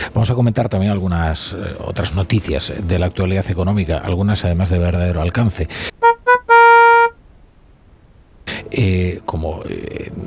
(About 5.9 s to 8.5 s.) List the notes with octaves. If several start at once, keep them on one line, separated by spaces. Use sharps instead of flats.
A#4
B4
A#4